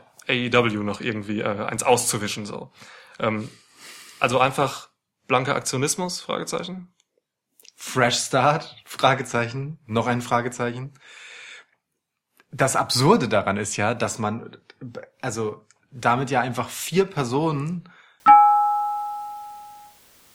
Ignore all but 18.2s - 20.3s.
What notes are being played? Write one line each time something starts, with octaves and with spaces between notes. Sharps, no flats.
G#5 E6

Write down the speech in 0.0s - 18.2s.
AEW noch irgendwie äh, eins auszuwischen, so. Ähm, also einfach blanker Aktionismus, Fragezeichen. Fresh Start? Fragezeichen. Noch ein Fragezeichen. Das Absurde daran ist ja, dass man, also damit ja einfach vier Personen